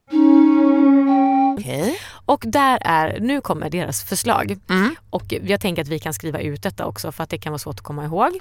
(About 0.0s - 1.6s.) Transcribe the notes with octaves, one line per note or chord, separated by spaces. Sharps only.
C#4 D#4
G5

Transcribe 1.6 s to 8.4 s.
Okej. Och där är, nu kommer deras förslag. Mm. Och jag tänker att vi kan skriva ut detta också för att det kan vara svårt att komma ihåg.